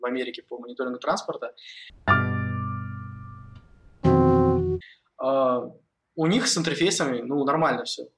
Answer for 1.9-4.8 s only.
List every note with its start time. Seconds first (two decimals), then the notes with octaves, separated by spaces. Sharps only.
2.08 G2 B2 D6 F6 A6
4.05 F2 B2 D#3 E3 C4 F#4